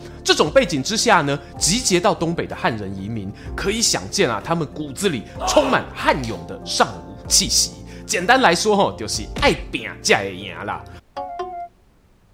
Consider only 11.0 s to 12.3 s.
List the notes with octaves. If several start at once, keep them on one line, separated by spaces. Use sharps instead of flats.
C#4 F#5
F5
F4 F#5
F5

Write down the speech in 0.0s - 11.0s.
这种背景之下呢，集结到东北的汉人移民，可以想见啊，他们骨子里充满汉勇的尚武气息。简单来说，吼，就是爱拼才会赢啦。